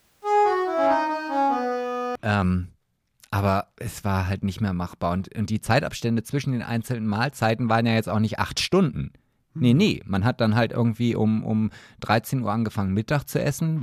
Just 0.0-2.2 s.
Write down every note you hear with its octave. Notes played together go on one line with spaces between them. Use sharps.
G#4
F#4
E4
C#4
D#4
D#4
C#4
B3